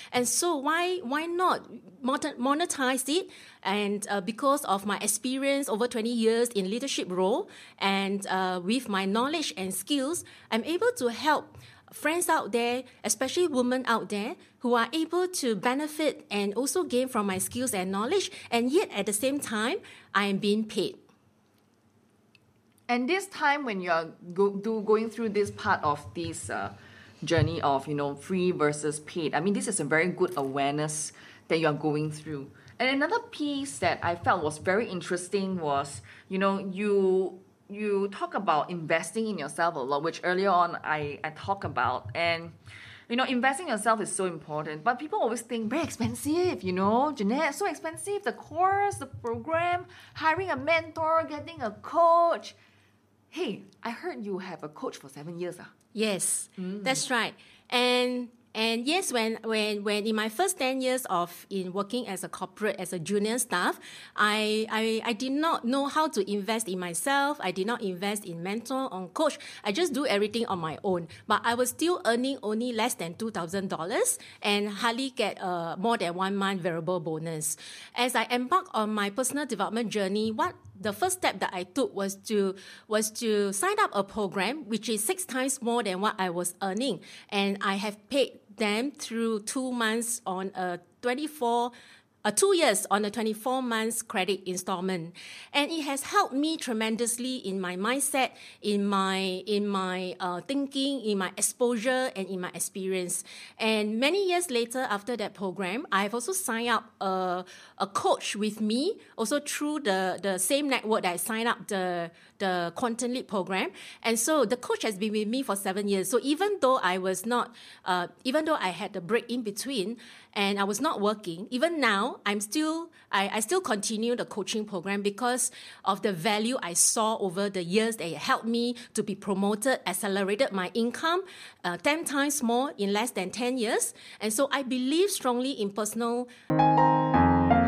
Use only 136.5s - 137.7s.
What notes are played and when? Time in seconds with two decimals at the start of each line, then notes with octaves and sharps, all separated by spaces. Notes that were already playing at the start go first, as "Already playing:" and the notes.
Already playing: D#3 C4
136.59 G#5
136.77 C4 A#5
137.14 F2 G#5
137.51 A#3 F5